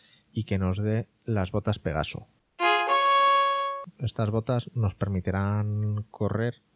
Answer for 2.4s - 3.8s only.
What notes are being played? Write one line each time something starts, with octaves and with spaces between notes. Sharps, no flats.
F4 G#4
C#5 C#6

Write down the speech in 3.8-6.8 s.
Estas botas nos permitirán correr